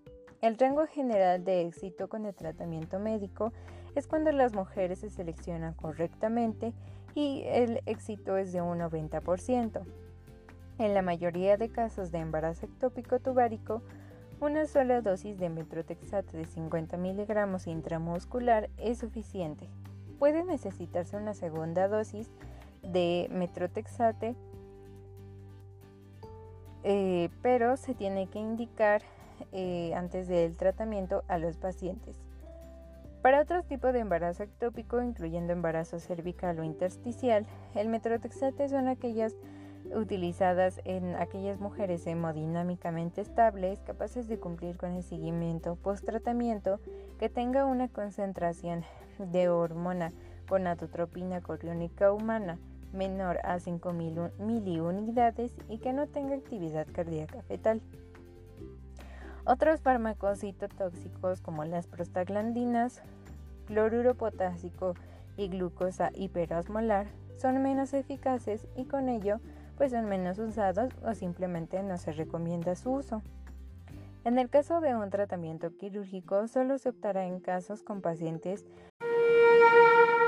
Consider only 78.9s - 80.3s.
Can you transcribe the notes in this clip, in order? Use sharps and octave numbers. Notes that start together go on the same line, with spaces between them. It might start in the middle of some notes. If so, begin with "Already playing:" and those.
A#4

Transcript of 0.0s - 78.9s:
El rango general de éxito con el tratamiento médico es cuando las mujeres se seleccionan correctamente y el éxito es de un 90%. En la mayoría de casos de embarazo ectópico tubárico, una sola dosis de metrotexate de 50 miligramos intramuscular es suficiente. Puede necesitarse una segunda dosis de metrotexate, eh, pero se tiene que indicar eh, antes del tratamiento a los pacientes. Para otros tipos de embarazo ectópico, incluyendo embarazo cervical o intersticial, el metrotexate son aquellas utilizadas en aquellas mujeres hemodinámicamente estables, capaces de cumplir con el seguimiento post-tratamiento, que tenga una concentración de hormona gonadotropina coriónica humana menor a 5 miliunidades y que no tenga actividad cardíaca fetal. Otros fármacos citotóxicos como las prostaglandinas, cloruro potásico y glucosa hiperosmolar son menos eficaces y con ello pues son menos usados o simplemente no se recomienda su uso. En el caso de un tratamiento quirúrgico, solo se optará en casos con pacientes